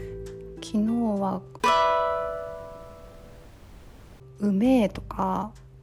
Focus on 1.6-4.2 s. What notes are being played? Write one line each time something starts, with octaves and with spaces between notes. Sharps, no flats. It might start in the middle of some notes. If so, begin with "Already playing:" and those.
B4 D5 E5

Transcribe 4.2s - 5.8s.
うめえとか